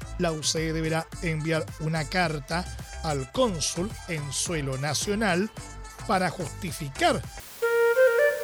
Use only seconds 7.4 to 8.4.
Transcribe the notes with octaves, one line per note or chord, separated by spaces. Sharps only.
A#4
C5
A#4
D5